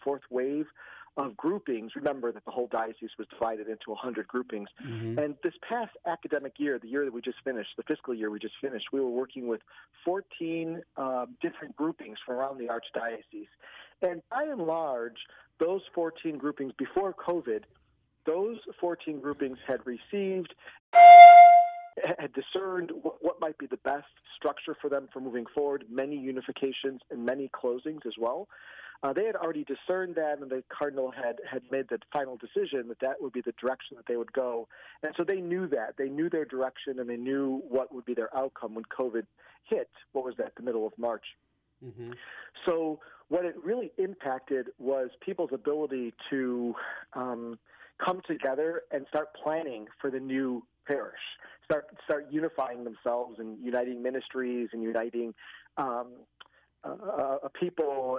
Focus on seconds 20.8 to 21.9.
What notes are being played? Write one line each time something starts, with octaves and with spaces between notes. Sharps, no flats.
F5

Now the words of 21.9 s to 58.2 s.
had discerned what, might be the best structure for them for moving forward, many unifications and many closings as well. Uh, they had already discerned that, and the cardinal had had made the final decision that that would be the direction that they would go. And so they knew that they knew their direction, and they knew what would be their outcome when COVID hit. What was that? The middle of March. So what it really impacted was people's ability to um, come together and start planning for the new parish, start start unifying themselves and uniting ministries and uniting um, uh, a people